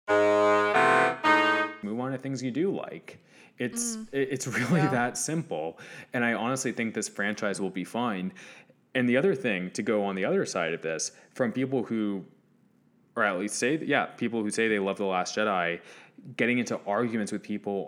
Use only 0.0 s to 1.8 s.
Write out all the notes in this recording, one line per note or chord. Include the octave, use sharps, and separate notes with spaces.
G#2 G#3
C3 E3 F3 A3 B3
A2 G#3 D#4